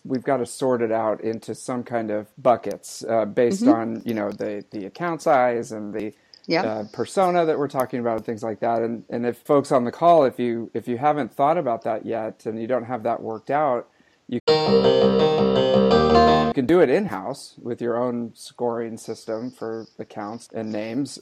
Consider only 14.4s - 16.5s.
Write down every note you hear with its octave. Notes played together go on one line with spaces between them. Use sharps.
D#3 A#4
C2
C3
C2
D#3
C2
C3
C2
D#2 G4
D#2 F4
D#3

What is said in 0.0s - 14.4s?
we've got to sort it out into some kind of buckets uh, based mm-hmm. on, you know, the, the account size and the yep. uh, persona that we're talking about and things like that. And and if folks on the call, if you if you haven't thought about that yet and you don't have that worked out, you